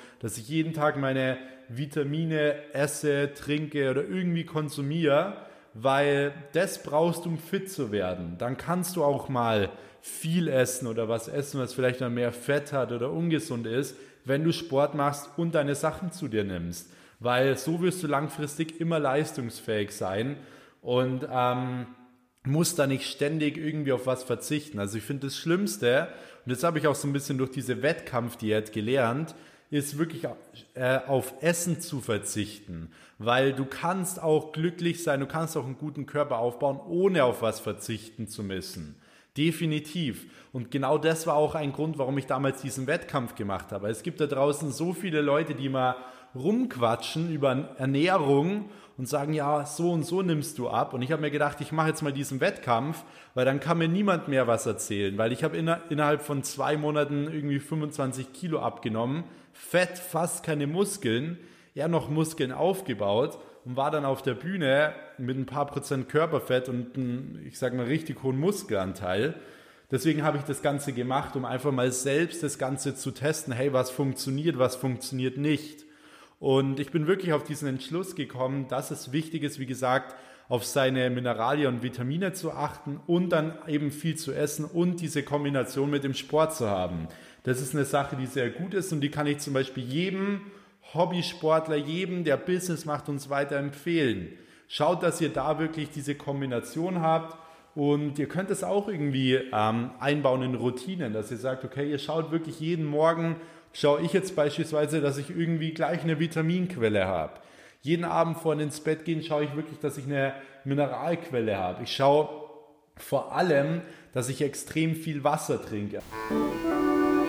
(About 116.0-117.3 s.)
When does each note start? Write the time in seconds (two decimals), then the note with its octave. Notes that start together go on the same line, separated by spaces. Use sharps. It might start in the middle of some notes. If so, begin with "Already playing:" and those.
116.11 A2
116.30 B2 A3 D4
116.50 E3
116.64 E4
116.71 D4 F#4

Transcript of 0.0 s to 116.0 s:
dass ich jeden Tag meine Vitamine esse, trinke oder irgendwie konsumiere, weil das brauchst um fit zu werden. Dann kannst du auch mal viel essen oder was essen, was vielleicht noch mehr Fett hat oder ungesund ist, wenn du Sport machst und deine Sachen zu dir nimmst weil so wirst du langfristig immer leistungsfähig sein und ähm, musst da nicht ständig irgendwie auf was verzichten. Also ich finde das Schlimmste, und das habe ich auch so ein bisschen durch diese Wettkampfdiät gelernt, ist wirklich äh, auf Essen zu verzichten, weil du kannst auch glücklich sein, du kannst auch einen guten Körper aufbauen, ohne auf was verzichten zu müssen. Definitiv. Und genau das war auch ein Grund, warum ich damals diesen Wettkampf gemacht habe. Es gibt da draußen so viele Leute, die mal rumquatschen über Ernährung und sagen, ja, so und so nimmst du ab. Und ich habe mir gedacht, ich mache jetzt mal diesen Wettkampf, weil dann kann mir niemand mehr was erzählen, weil ich habe inner, innerhalb von zwei Monaten irgendwie 25 Kilo abgenommen, Fett, fast keine Muskeln, eher noch Muskeln aufgebaut und war dann auf der Bühne mit ein paar Prozent Körperfett und einem, ich sage mal, richtig hohen Muskelanteil. Deswegen habe ich das Ganze gemacht, um einfach mal selbst das Ganze zu testen. Hey, was funktioniert, was funktioniert nicht. Und ich bin wirklich auf diesen Entschluss gekommen, dass es wichtig ist, wie gesagt, auf seine Mineralien und Vitamine zu achten und dann eben viel zu essen und diese Kombination mit dem Sport zu haben. Das ist eine Sache, die sehr gut ist und die kann ich zum Beispiel jedem Hobbysportler, jedem, der Business macht, uns weiter empfehlen. Schaut, dass ihr da wirklich diese Kombination habt und ihr könnt es auch irgendwie ähm, einbauen in Routinen, dass ihr sagt, okay, ihr schaut wirklich jeden Morgen, schaue ich jetzt beispielsweise, dass ich irgendwie gleich eine Vitaminquelle habe. Jeden Abend vor ins Bett gehen schaue ich wirklich, dass ich eine Mineralquelle habe. Ich schaue vor allem, dass ich extrem viel Wasser trinke.